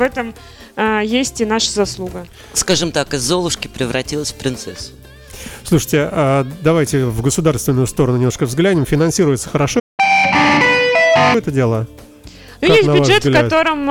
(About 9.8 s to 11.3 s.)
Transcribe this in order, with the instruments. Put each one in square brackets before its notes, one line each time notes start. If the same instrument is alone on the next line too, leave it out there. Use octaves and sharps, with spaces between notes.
[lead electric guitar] F#2 G5
D#2 D4
B4
E5
D3 B3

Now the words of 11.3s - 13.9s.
это дело? Ну, есть бюджет, в котором,